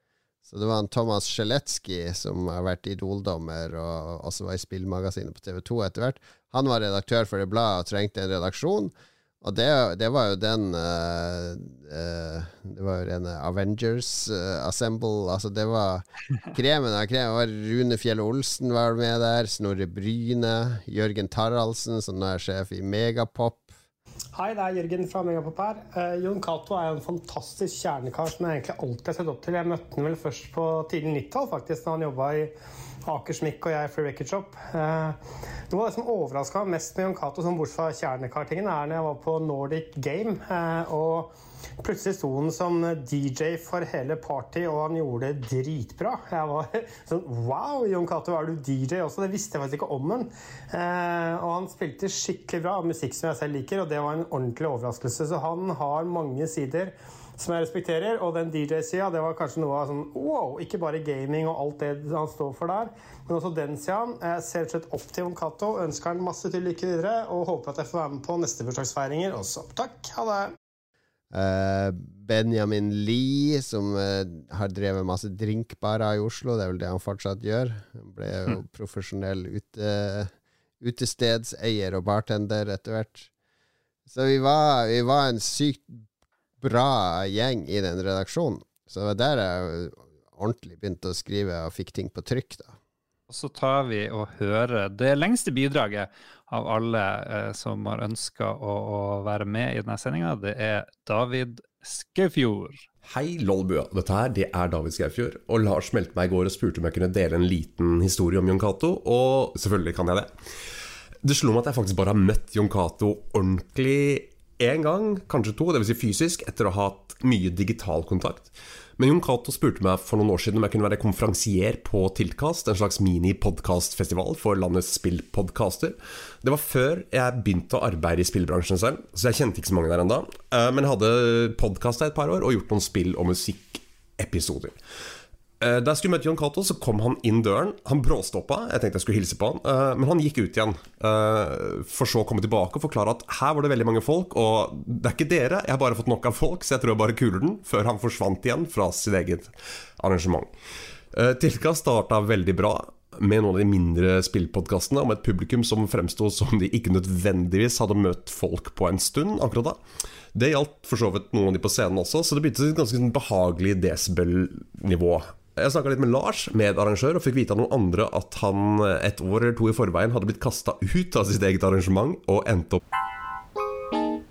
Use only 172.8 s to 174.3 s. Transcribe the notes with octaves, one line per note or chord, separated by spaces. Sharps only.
G5 A5 B5 C6 E6 F#6
G#4 C5 C#6 D#6
A#3 D#4 G#4 A#4 D#5 A5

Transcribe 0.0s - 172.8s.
Så det var en Thomas Sjeletskij som har vært idoldommer og også var i spillmagasinet på TV2 etter hvert. Han var redaktør for det bladet og trengte en redaksjon. Og det, det, var jo den uh, uh, Det var jo rene Avengers uh, Assemble. Altså, det var kremen av kremen. Var Rune Fjell Olsen var med der. Snorre Bryne. Jørgen Taraldsen, som nå er sjef i Megapop. Hei, det er Jørgen fra Megapop her. Jon Cato er jo en fantastisk kjernekar som jeg egentlig alltid har sett opp til. Jeg møtte ham vel først på tidlig 90-tall, faktisk, da han jobba i Akersmikk og jeg Free Record Shop. Eh, noe av det som overraska meg mest med Jon Cato, bortsett fra kjernekartingen, er når jeg var på Nordic Game. Eh, og plutselig sto han som DJ for hele party, og han gjorde det dritbra. Jeg var sånn Wow, Jon Cato, er du DJ også? Det visste jeg faktisk ikke om han. Eh, og han spilte skikkelig bra musikk som jeg selv liker, og det var en ordentlig overraskelse. Så han har mange sider som jeg respekterer. Og den DJ-sida, det var kanskje noe av sånn wow, ikke bare gaming og alt det han står for der, men også den sida. Ser rett opp til Jon Cato, ønsker han masse til lykke videre, og håper at jeg får være med på neste bursdagsfeiringer også. Takk, ha det! Uh, Benjamin Lie, som uh, har drevet masse drinkbarer i Oslo, det er vel det han fortsatt gjør. Han ble jo mm. profesjonell ute, utestedseier og bartender etter hvert. Så vi var, vi var en sykt bra gjeng i den redaksjonen. Så det var der jeg ordentlig begynte å skrive og fikk ting på trykk. da. Og så tar vi og hører det lengste bidraget av alle eh, som har ønska å, å, være med i denne sendinga. Det er David Skaufjord. Hei, Lolbua. Dette her det er David Skaufjord. Og Lars meldte meg i går og spurte om jeg kunne dele en liten historie om Jon Cato, og selvfølgelig kan jeg det. Det slo meg at jeg faktisk bare har møtt Jon Cato ordentlig én gang, kanskje to, dvs. Si fysisk, etter å ha hatt mye digital kontakt. Men Jon Cato spurte meg for noen år siden om jeg kunne være konferansier på Tiltkast, en slags mini-podkastfestival for landets spillpodkaster. Det var før jeg begynte å arbeide i spillbransjen selv, så jeg kjente ikke så mange der ennå. Eh, men jeg hadde podkasta et par år og gjort noen spill- og musikkepisoder. Eh, da jeg skulle møte John Cato, så kom han inn døren. Han bråstoppa. Jeg tenkte jeg skulle hilse på han, eh, men han gikk ut igjen. Eh, for så å komme tilbake og forklare at her var det veldig mange folk, og det er ikke dere, jeg har bare fått nok av folk, så jeg tror jeg bare kuler den, før han forsvant igjen fra sitt eget arrangement. Tilka starta veldig bra med noen av de mindre spillpodkastene om et publikum som fremsto som de ikke nødvendigvis hadde møtt folk på en stund akkurat da. Det gjaldt for så vidt noen av de på scenen også, så det begynte et ganske sånn behagelig desibel-nivå. Jeg snakka litt med Lars, medarrangør, og fikk vite av noen andre at han et år eller to i forveien hadde blitt kasta ut av sitt eget arrangement og endte